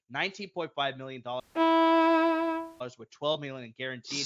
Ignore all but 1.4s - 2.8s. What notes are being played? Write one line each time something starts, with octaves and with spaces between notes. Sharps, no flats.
E4